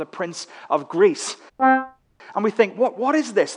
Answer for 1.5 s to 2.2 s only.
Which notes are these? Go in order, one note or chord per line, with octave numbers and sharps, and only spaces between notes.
C4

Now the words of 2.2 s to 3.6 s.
And we think, what, what is this?